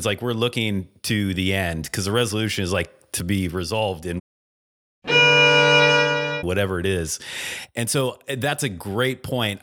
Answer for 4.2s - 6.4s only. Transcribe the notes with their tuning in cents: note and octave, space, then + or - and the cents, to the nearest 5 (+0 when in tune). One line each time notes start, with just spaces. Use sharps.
D3 +0 B4 -40